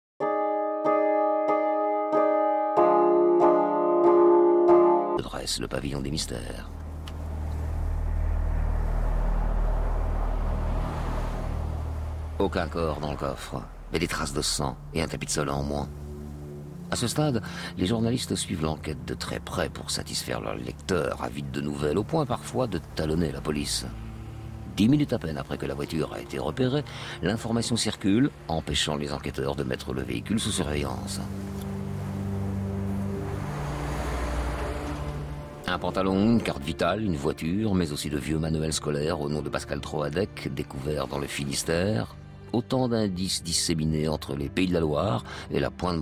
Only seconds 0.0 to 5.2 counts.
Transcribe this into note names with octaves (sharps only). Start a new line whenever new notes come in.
D#4 G#4 D5
D#4 G#4 D5
D#4 G#4 D5
D#4 G#4 D5
F3 G#3 D4
F3 G#3 D4
F3 G#3 D4
F3 G#3 D4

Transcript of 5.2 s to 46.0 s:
dresse le pavillon des mystères. Aucun corps dans le coffre, mais des traces de sang et un tapis de sol en moins. À ce stade, les journalistes suivent l'enquête de très près pour satisfaire leurs lecteurs avides de nouvelles, au point parfois de talonner la police. Dix minutes à peine après que la voiture a été repérée, l'information circule, empêchant les enquêteurs de mettre le véhicule sous surveillance. Un pantalon, une carte vitale, une voiture, mais aussi de vieux manuels scolaires au nom de Pascal Troadec, découverts dans le Finistère, autant d'indices disséminés entre les pays de la Loire et la pointe